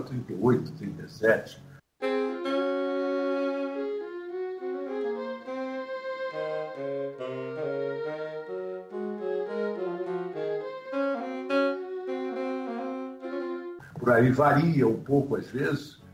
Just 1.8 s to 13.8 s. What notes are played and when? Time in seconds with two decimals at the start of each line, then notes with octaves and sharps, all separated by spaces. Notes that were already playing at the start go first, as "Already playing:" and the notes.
2.02 C4 G#4
2.31 F4
2.45 C#4
2.59 F#4
3.75 G#4
4.03 F4
4.32 F#4
4.61 C4 F#4
4.74 C#4
4.86 C4 G#4
5.04 A#3
5.18 C5
5.47 C4 C5
6.33 D#3
6.76 C#3
7.19 C3 A#4
7.57 D#3
7.63 C#3
8.05 D#3
8.48 F#3
8.91 G#3 F#4
9.20 F#3 G#4
9.49 G#3 A#4
9.78 F#3 F4
9.87 F3
9.95 F#3
10.06 F3 F#4
10.35 D#3 G#4
10.63 C5
10.93 C#4
11.15 A#3
11.21 C4 F#4
11.50 C#4
12.08 C4
12.31 A#3
12.36 C4
12.68 A#3
12.79 C4
13.22 C4 F4
13.31 C#4
13.40 C4